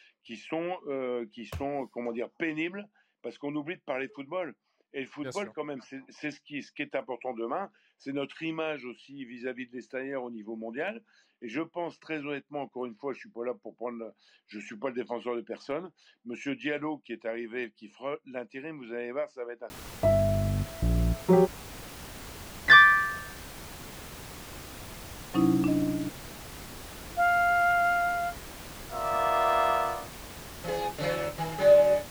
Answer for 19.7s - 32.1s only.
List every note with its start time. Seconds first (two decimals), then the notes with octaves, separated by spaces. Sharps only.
20.03 G1 E5
20.82 A#1
21.29 F3 F#3 G4
22.68 D6 G6 A6 B6
25.34 C3 F#3 C#4 D#4 E4
25.64 D4 D#5
27.17 F5
28.91 A#3 B3 F4 D5 E5
30.64 E3 G#4
30.98 D3 E3 F#3
31.38 D#3
31.58 D3 F#3 G#3